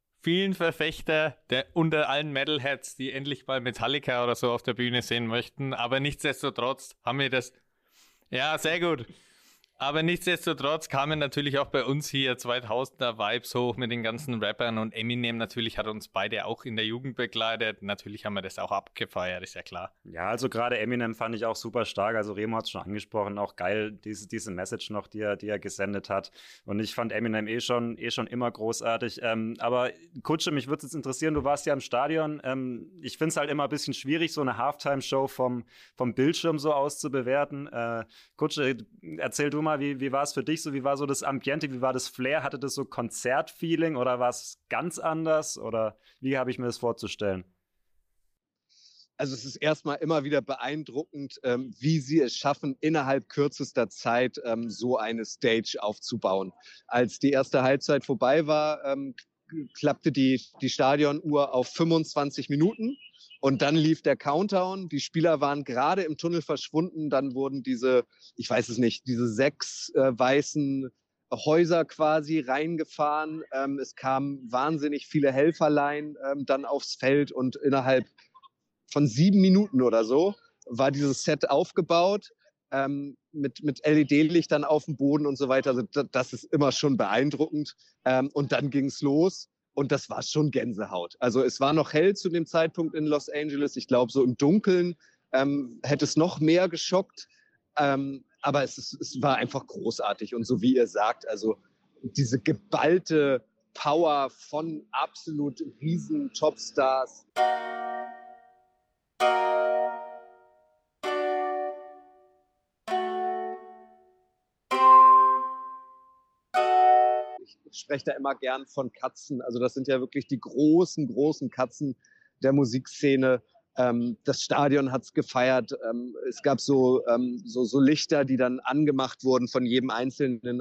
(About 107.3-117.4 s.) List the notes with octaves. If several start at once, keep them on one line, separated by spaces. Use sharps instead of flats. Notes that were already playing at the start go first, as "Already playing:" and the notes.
A#3 D#4 F#4
A#3 F#4 A#4 D#5
D4 F#4 A4 D5
A3 D#4 F#4
C4 G4 C5
F#4 A4 D#5 F#5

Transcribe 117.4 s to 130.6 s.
Ich, ich spreche da immer gern von Katzen. Also das sind ja wirklich die großen, großen Katzen der Musikszene. Ähm, das Stadion hat's gefeiert. Ähm, es gab so, ähm, so, so Lichter, die dann angemacht wurden von jedem Einzelnen,